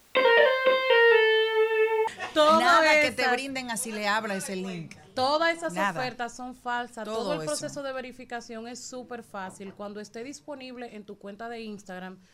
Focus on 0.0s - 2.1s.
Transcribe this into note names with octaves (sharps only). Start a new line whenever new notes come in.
C5
A#4
D5
C5
C5
A#4
A4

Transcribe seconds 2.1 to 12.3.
Todo nada que te brinden así le habla ese link. Todas esas Nada. ofertas son falsas. Todo, Todo el eso. proceso de verificación es súper fácil. Cuando esté disponible en tu cuenta de Instagram,